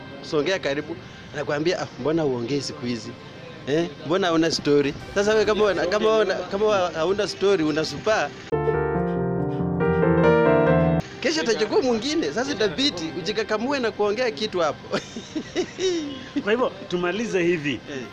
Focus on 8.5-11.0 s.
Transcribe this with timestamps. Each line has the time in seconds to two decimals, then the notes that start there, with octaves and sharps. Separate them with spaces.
8.52 D2 F4 A4
8.67 A4
8.73 D2 G4 A#4
8.95 F3
9.16 C3
9.38 D3
9.59 F2
9.80 E2 G4 A#4
10.02 E3 A4 C5
10.17 C5
10.23 A#3 A#4 D5
10.45 D3 C5 E5
10.66 E2 C5 E5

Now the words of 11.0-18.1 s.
kesho atachukua mwingine sasa itabidi ujikakamue na kuongea kitu hapo Kwa hivyo tumalize hivi Eh.